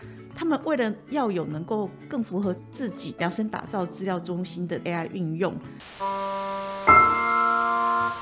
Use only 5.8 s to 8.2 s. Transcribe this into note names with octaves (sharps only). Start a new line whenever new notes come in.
G3
A#3 F4 E6 C7